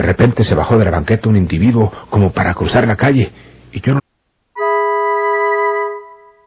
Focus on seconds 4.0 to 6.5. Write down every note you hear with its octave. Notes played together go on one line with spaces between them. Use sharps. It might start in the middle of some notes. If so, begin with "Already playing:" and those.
G#4 E5 B5